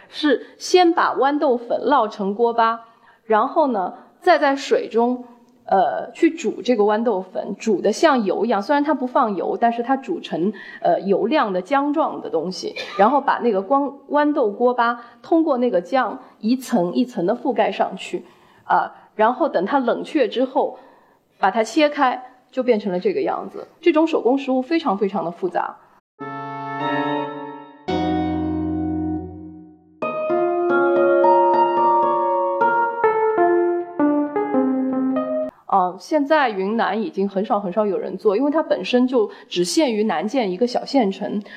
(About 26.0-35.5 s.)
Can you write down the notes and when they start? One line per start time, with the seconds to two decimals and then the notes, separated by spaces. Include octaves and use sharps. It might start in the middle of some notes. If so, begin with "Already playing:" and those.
26.21 C#3 A4
26.80 D3 C#4 A#5
27.88 F2 D#4 F#4 F#5
30.02 D#5
30.29 F4
30.69 C#4
30.96 D#5
31.23 A#5
31.53 A#5
31.77 D5
32.02 C#5
32.61 A#4
33.04 A4
33.38 F4
33.99 D4
34.36 G#4
34.54 C4
34.93 C4
35.16 D#5